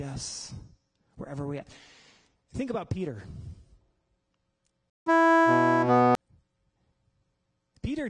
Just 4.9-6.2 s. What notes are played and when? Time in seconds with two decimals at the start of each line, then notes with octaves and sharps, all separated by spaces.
5.08 E4
5.48 B2
5.87 B3